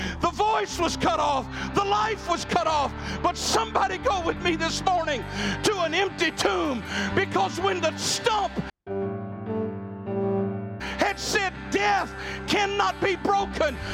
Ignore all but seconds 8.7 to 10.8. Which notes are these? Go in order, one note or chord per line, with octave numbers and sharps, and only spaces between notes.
G2 G3
A2
A2
G2 A3
A2 G3
A2
G2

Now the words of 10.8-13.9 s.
had said, Death cannot be broken,